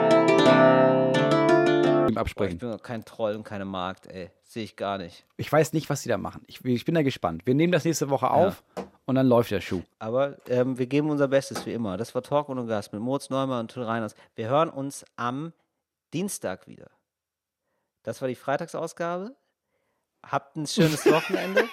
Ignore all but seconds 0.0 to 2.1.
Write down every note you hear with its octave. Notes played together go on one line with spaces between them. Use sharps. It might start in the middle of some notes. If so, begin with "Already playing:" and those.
Already playing: C3 E3 A#3 A4
E4
G4
D4
C3 E3 A#3 C4
D3 A3 D4
E4
F4
D4
D3 A3 C4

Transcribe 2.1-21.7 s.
ihm ich absprechen. bin doch kein Troll und keine Magd, ey. Sehe ich gar nicht. Ich weiß nicht, was sie da machen. Ich, ich bin da gespannt. Wir nehmen das nächste Woche auf und dann läuft der Schuh. Aber ähm, wir geben unser Bestes, wie immer. Das war Talk ohne Gast mit Moritz Neumann und Till Reiners. Wir hören uns am Dienstag wieder. Das war die Freitagsausgabe. Habt ein schönes Wochenende.